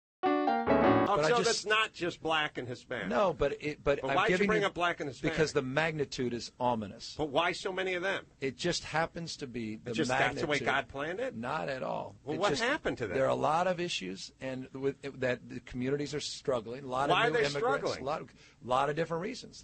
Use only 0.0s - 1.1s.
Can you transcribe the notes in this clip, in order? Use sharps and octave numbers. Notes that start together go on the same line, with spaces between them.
D4 F#4
A#3 F5 G5
D#2 G#3 A3 B3 C#4 E5
A#1 A2 C#4 D4 F#4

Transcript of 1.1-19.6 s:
Oh, but so I just that's not just black and Hispanic. no, but it, but, But why'd you giving bring up black and Hispanic? Because the magnitude is ominous. But why so many of them? It just happens to be the It just that's the way God planned it. Not at all. Well, It what just- happened to them? There are a lot of issues, and with, that the communities are struggling. A lot Why of are new they immigrants. struggling? A lot, of, lot of different reasons.